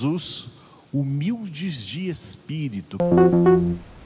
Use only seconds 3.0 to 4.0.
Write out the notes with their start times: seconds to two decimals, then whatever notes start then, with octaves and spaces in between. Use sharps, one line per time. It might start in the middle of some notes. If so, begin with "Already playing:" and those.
Already playing: F3
3.11 F2
3.17 F#4
3.32 F2
3.46 F#4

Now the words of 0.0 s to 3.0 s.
os humildes de espírito.